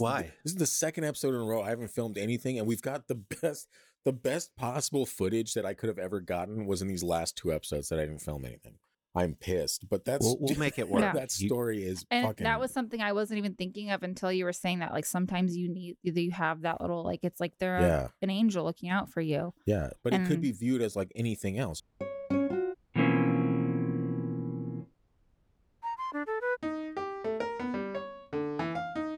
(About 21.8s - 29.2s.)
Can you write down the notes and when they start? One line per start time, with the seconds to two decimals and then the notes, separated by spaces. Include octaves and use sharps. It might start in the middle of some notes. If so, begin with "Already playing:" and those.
22.01 C#5
22.30 C#4 C#5
22.50 F4 F#4
22.96 B2 E3 F3 A#3 C4 C#4
25.83 A#5
25.98 C6
26.13 D4
26.27 A4
26.41 B4
26.63 D#4
26.97 G4
27.24 A3
27.40 A#4
27.60 B3
27.74 G3
27.95 C#5
28.33 D3
28.59 E3
28.75 F5
28.95 D#4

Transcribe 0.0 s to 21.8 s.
Why? This is the second episode in a row I haven't filmed anything, and we've got the best, the best possible footage that I could have ever gotten was in these last two episodes that I didn't film anything. I'm pissed, but that's We'll, we'll make it work. Yeah. that story is And fucking. that was something I wasn't even thinking of until you were saying that. Like sometimes you need, you have that little, like, it's like they're yeah, an angel looking out for you. yeah, but it could be viewed as like anything else.